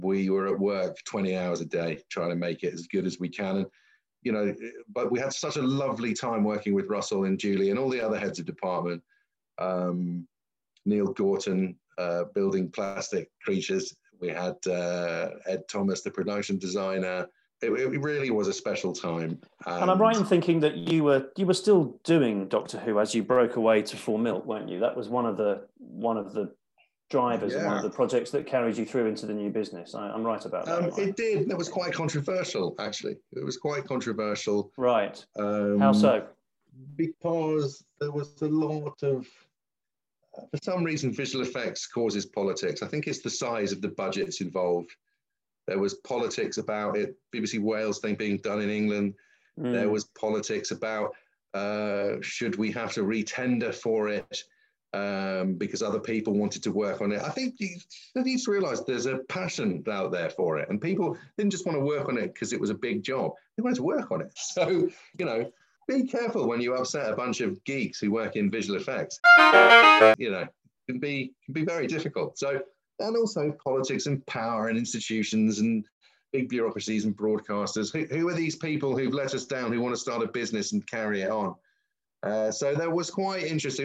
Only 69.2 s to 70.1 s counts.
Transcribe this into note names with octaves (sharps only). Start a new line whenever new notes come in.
F5
D#4 F4
D#3 F#3 G3 A#3
A#3
D#4 G#4
A2